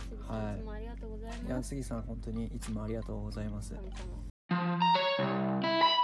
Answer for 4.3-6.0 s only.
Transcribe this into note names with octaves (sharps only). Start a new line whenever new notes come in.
F3
A#5
C#5
C2
E4
B5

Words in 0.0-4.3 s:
杉さはいんいつもありがとうございいやます杉さん本当にいつもありがとうございます。本